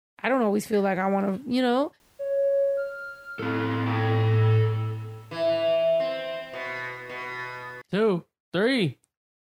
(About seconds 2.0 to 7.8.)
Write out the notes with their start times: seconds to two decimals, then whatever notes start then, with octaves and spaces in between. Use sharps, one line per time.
2.19 C#5
2.77 F6
3.39 A2 C4 A4
3.88 A4 G5
5.31 E3
6.00 C4
6.53 B2
7.10 B2